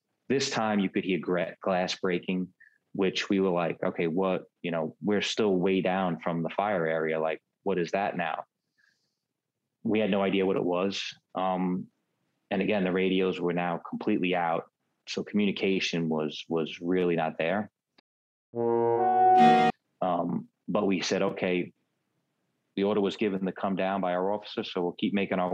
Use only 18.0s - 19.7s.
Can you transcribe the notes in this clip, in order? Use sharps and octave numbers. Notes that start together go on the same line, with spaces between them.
A#2
F#4
E3 A#3 D#4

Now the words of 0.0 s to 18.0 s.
This time you could hear glass breaking which we were like okay what you know we're still way down from the fire area. Like what is that now? We had no idea what it was. Um, and again, the radios were now completely out, so communication was was really not there.